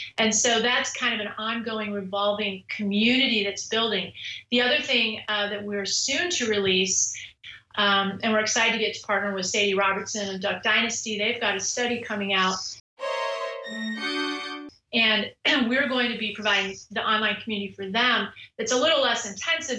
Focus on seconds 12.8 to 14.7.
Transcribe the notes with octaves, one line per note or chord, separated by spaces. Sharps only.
A#4 C5 C#5 D#5 E5 C6
A3 A#6
D4 F#4 D6 D#6 G6 C#7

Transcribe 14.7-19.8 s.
and we're going to be providing the online community for them that's a little less intensive